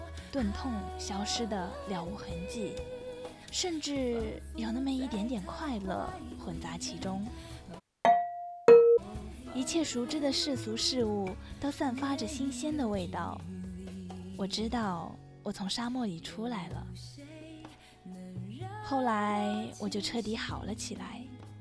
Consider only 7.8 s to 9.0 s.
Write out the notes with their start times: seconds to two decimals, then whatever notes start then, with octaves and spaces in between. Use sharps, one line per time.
8.05 F5
8.68 A#4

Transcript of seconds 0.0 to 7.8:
钝痛消失的了无痕迹。甚至有那么一点点快乐混杂其中，